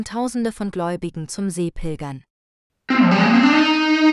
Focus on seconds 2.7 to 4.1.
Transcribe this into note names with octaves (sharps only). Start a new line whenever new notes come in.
C4
F3
G3
G#3
A#3
C4
D4
D#4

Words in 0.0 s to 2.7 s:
Tausende von Gläubigen zum See pilgern.